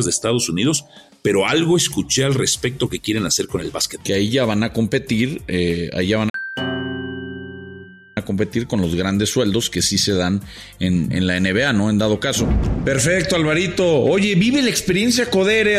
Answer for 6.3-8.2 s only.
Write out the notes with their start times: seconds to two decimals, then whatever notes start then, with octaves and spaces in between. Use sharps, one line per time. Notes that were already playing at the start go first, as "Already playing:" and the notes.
6.34 G6
6.57 F#2 C3 F#7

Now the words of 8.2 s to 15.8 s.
a competir con los grandes sueldos que sí se dan en, en, la NBA, ¿no? En dado caso. Perfecto, Alvarito. Oye, vive la experiencia Codere